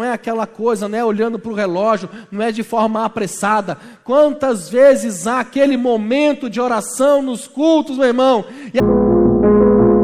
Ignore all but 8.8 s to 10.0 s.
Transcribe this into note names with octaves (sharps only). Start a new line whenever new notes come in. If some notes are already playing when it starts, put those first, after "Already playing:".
Already playing: A#1 G#3
B3
A#2
A#1
G#3
B3
A#2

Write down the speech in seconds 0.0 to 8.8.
é aquela coisa, não é olhando para o relógio, não é de forma apressada. Quantas vezes há aquele momento de oração nos cultos, meu irmão, e